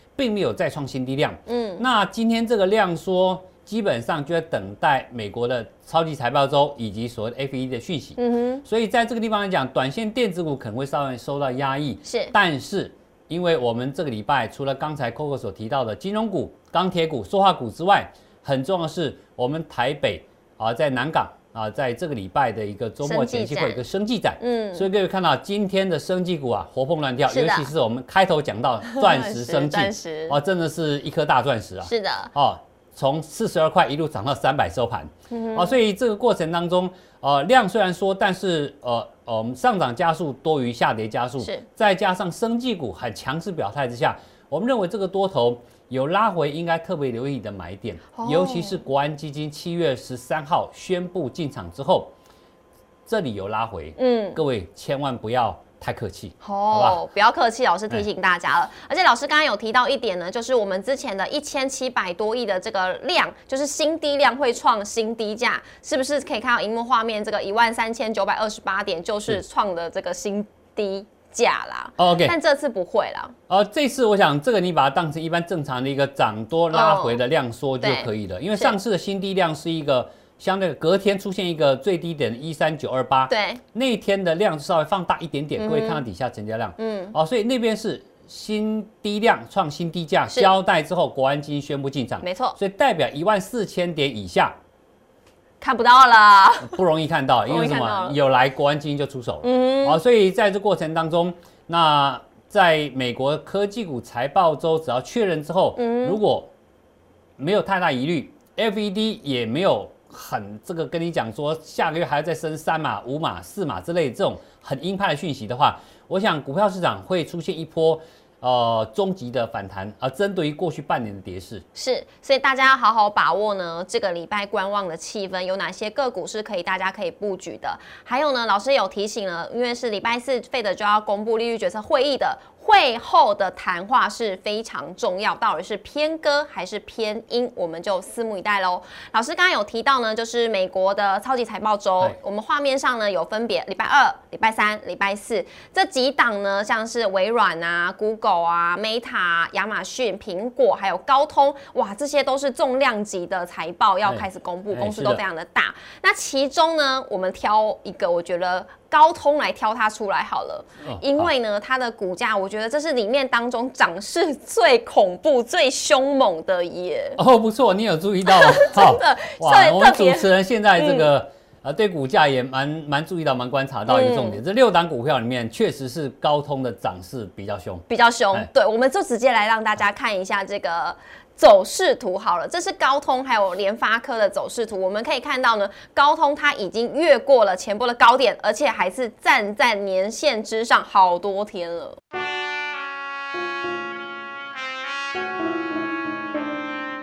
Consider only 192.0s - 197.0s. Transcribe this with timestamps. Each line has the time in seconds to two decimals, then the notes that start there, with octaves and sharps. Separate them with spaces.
192.13 D4 F#4
192.74 C#4
193.34 F4
193.64 F4
193.95 C#4
194.54 C4
194.84 C#4
195.14 C#4 F#4
195.39 E4
195.45 F4
195.71 D#4
195.75 E4
196.05 D#4
196.34 C4 D4